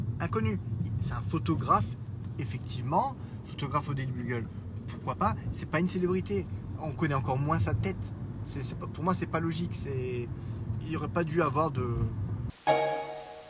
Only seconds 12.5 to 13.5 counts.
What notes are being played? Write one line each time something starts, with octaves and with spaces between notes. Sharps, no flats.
A#4 B4 C#5 D#5 F#5 G#5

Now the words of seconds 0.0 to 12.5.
inconnu. C'est un photographe, effectivement, photographe au début Google. Pourquoi pas C'est pas une célébrité. On connaît encore moins sa tête. Pour moi, c'est pas logique. Il aurait pas dû avoir de.